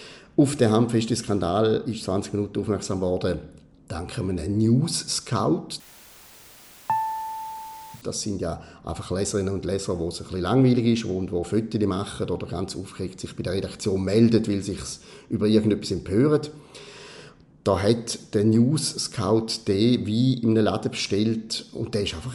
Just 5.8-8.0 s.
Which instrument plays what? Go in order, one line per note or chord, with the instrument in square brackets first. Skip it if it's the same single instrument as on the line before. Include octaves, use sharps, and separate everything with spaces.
[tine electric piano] A5